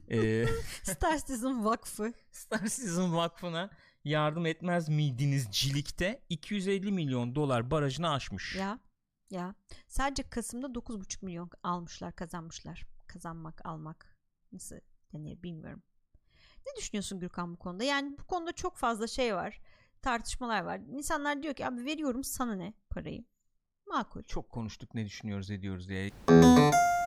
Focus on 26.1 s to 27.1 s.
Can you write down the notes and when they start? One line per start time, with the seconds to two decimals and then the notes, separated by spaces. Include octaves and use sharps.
26.28 E2
26.42 B3
26.57 D3
26.72 F5